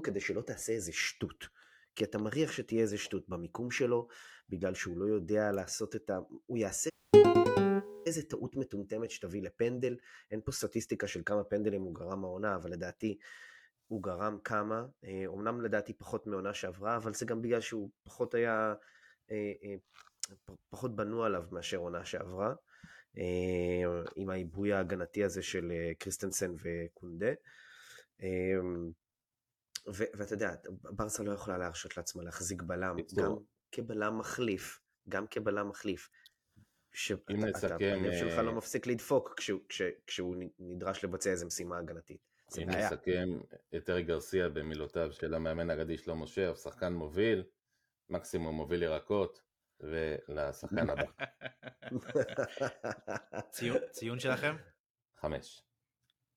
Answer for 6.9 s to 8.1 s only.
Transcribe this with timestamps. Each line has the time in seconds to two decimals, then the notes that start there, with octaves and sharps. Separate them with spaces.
7.14 G#4
7.24 F4
7.35 F4
7.46 B4
7.57 G3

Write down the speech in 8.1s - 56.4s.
איזה טעות מטומטמת שתביא לפנדל. אין פה סטטיסטיקה של כמה פנדלים הוא גרם העונה, אבל לדעתי הוא גרם כמה. אומנם לדעתי פחות מעונה שעברה, אבל זה גם בגלל שהוא פחות היה... פחות בנו עליו מאשר עונה שעברה, עם העיבוי ההגנתי הזה של קריסטנסן וקונדה. ואתה יודע, ברסה לא יכולה להרשות לעצמה להחזיק בלם, גם כבלם מחליף, גם כבלם מחליף. אם נסכם... הלב שלך לא מפסיק לדפוק כשהוא, כש, כשהוא נדרש לבצע איזו משימה הגנתית. אם נסכם את ארי גרסיה במילותיו של המאמן האגדי שלמה שף, שחקן מוביל, מקסימום מוביל ירקות, ולשחקן הבא. ציון, ציון שלכם? חמש.